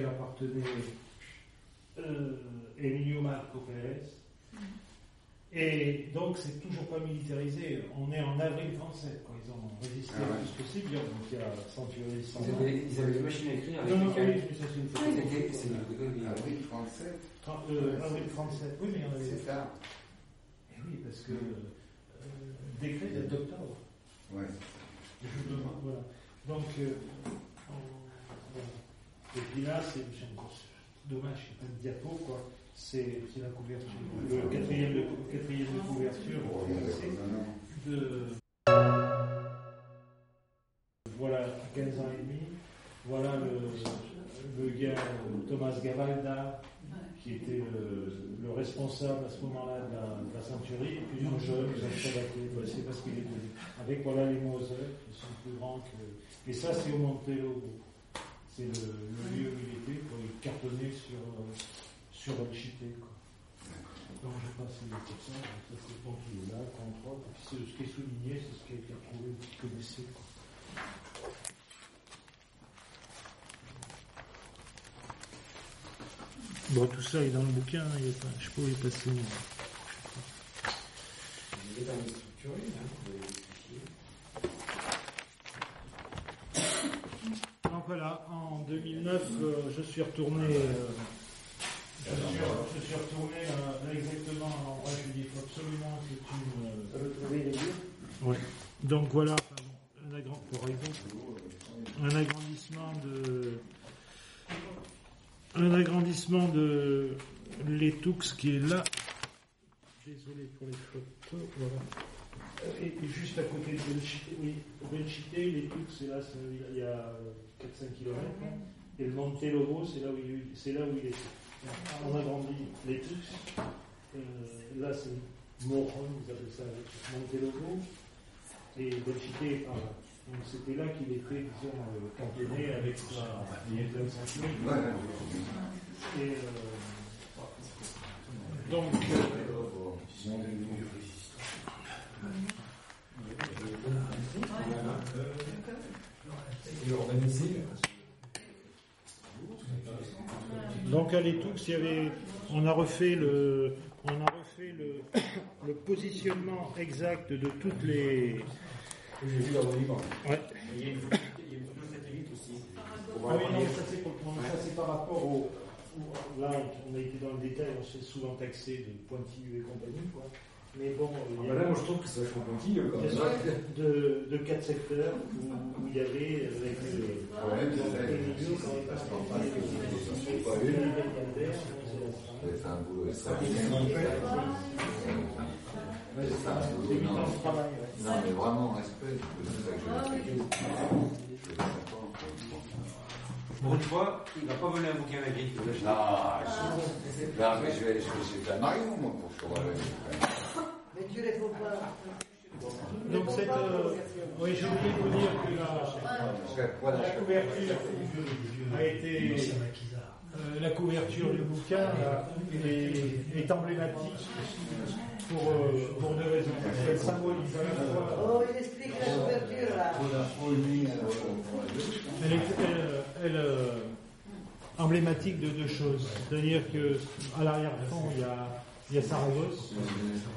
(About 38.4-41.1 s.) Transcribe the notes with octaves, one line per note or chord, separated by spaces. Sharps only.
B2 C#5 E6